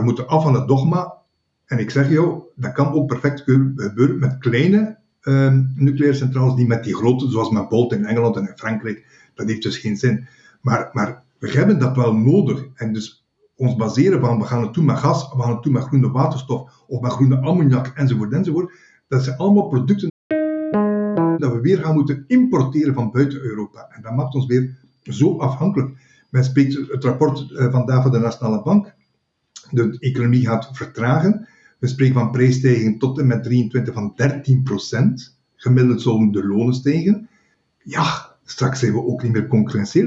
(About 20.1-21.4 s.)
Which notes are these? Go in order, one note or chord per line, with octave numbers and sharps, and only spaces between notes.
D#4
G#3
E3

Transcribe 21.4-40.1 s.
dat we weer gaan moeten importeren van buiten Europa. En dat maakt ons weer zo afhankelijk. Men spreekt het rapport eh, vandaag van de Nationale Bank. De economie gaat vertragen. We spreken van prijsstijging tot en met 23 van 13 procent. Gemiddeld zullen de lonen stijgen. Ja, straks zijn we ook niet meer concurrentieel